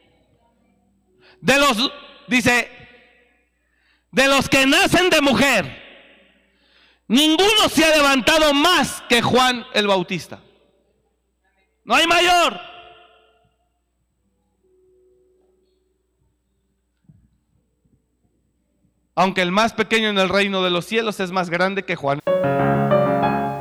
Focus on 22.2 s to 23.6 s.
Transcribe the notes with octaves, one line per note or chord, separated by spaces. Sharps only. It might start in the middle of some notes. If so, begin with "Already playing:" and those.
F#3 C#5
C#3
C#2
C#2
F#3 D5
C#3
C#2 G#5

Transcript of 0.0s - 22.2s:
De los, dice, de los que nacen de mujer, ninguno se ha levantado más que Juan el Bautista. No hay mayor. Aunque el más pequeño en el reino de los cielos es más grande que Juan